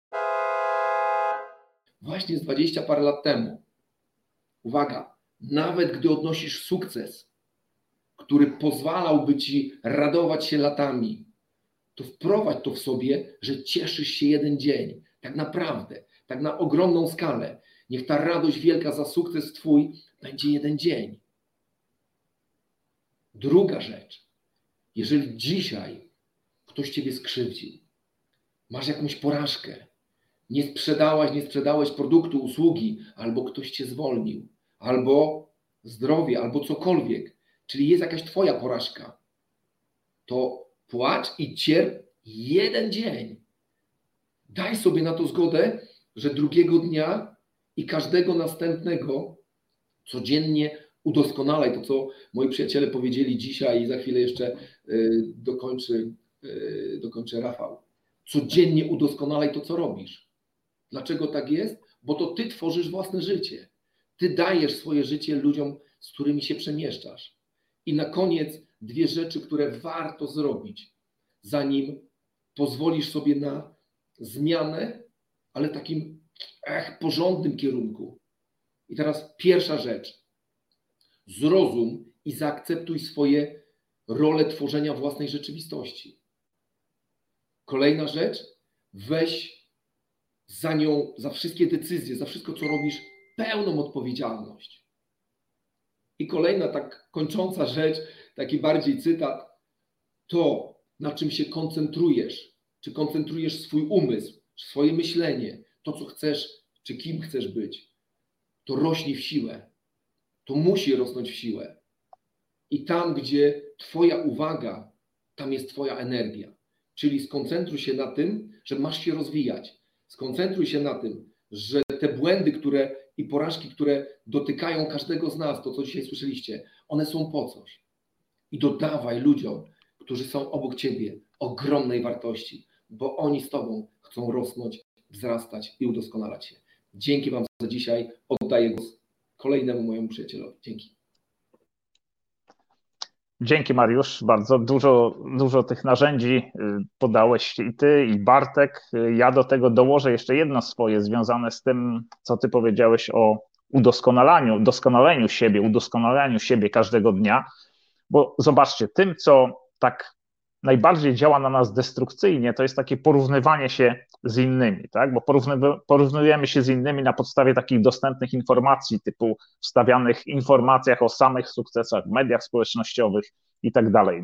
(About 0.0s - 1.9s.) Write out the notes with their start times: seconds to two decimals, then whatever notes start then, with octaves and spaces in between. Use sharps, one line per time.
0.13 G#4 B4 C5 E5 F5 G#5